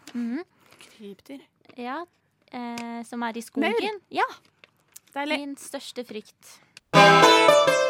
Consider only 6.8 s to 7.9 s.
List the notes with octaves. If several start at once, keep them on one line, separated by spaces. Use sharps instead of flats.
E3 G3 C4
E4 A4 B4
D5
C5